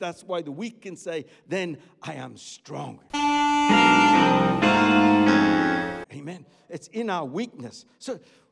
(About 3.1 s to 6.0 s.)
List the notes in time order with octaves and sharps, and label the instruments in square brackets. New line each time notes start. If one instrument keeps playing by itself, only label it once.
[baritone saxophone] D4
[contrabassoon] B1 [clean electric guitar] G#3 A#4 F5
[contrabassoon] C2 [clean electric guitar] F3 C4 D#4
[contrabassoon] G#2 [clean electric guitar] A3 F4 F#4 [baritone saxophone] A#3
[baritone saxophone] F2 [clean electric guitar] C#4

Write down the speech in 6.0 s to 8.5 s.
Amen. It's in our weakness. So